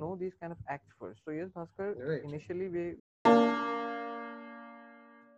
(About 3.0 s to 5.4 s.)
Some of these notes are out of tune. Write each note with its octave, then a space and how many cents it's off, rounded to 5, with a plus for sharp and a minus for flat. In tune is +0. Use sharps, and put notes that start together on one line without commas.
A#3 +0 D4 -40 A5 +35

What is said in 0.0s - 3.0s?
know these kind of acts first so yes bhaskar right. initially we